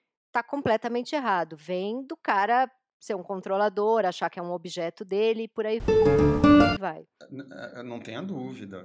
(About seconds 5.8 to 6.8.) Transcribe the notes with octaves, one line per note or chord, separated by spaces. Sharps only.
A4
C#3
D2
D4
F5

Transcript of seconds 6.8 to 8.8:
vai. Eh, Não tenha dúvida.